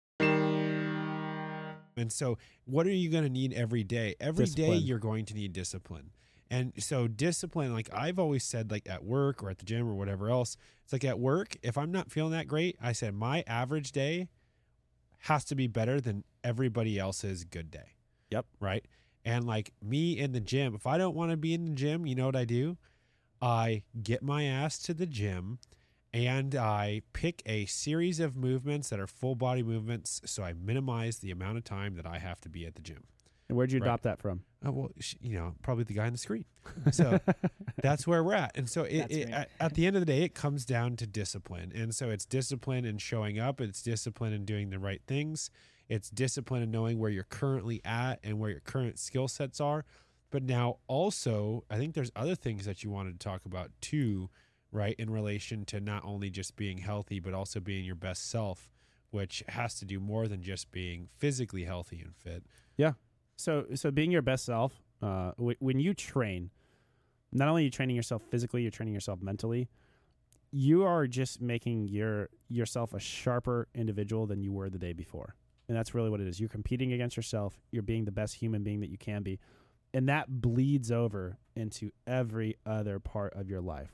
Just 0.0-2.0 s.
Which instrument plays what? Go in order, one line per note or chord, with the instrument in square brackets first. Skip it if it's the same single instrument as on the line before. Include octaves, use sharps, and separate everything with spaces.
[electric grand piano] D#3 G3 C7 E7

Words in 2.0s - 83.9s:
And so, what are you going to need every day? Every day, Discipline. you're going to need discipline. And so, discipline, like I've always said, like at work or at the gym or whatever else, it's like at work, if I'm not feeling that great, I said my average day has to be better than everybody else's good day. Yep. Right. And like me in the gym, if I don't want to be in the gym, you know what I do? I get my ass to the gym and I pick a series of movements that are full body movements so I minimize the amount of time that I have to be at the gym. And where'd you Right. adopt that from? Oh, well, you know, probably the guy on the screen. So that's where we're at. And so it, it, at, at the end of the day, it comes down to discipline. And so it's discipline in showing up. It's discipline in doing the right things. It's discipline in knowing where you're currently at and where your current skill sets are. But now also, I think there's other things that you wanted to talk about too, right? In relation to not only just being healthy, but also being your best self, which has to do more than just being physically healthy and fit. Yeah. So, so being your best self, uh, w- when you train, not only are you training yourself physically, you're training yourself mentally. You are just making your yourself a sharper individual than you were the day before, and that's really what it is. You're competing against yourself. You're being the best human being that you can be, and that bleeds over into every other part of your life.